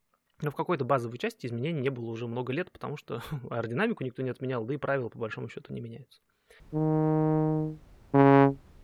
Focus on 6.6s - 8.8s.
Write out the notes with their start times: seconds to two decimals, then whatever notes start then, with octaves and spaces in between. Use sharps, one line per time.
6.74 D#3
8.14 C#3